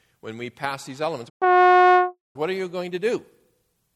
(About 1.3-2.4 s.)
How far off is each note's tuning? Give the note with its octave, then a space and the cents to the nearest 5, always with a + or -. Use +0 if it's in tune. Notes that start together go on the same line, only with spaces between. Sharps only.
F#4 -35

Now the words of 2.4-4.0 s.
What are you going to do?